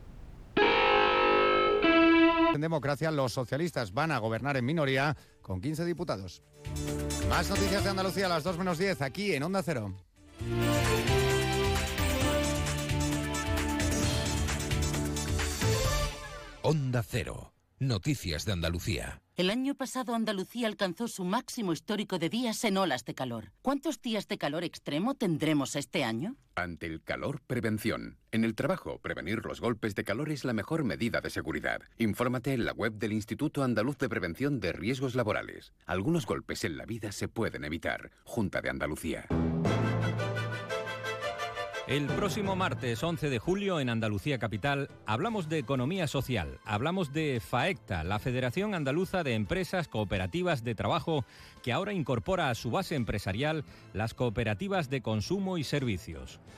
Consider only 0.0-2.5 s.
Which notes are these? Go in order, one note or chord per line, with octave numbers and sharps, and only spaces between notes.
G#4 A#4
E4